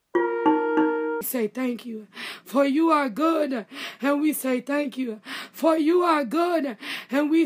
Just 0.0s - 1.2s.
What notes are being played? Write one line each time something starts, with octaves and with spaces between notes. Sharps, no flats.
F4 A#4
D#4
D#4